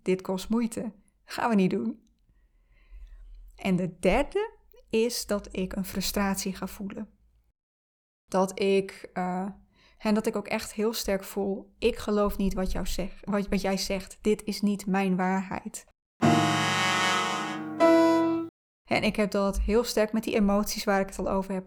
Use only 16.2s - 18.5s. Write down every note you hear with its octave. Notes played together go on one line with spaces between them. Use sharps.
A2 D#3 F#3 G#3 F4
E4 B4 E5